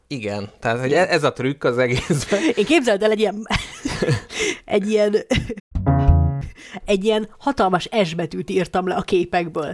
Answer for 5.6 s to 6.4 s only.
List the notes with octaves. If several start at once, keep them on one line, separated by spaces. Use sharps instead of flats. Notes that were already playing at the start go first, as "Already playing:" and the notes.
F#2
E2 C#3
E2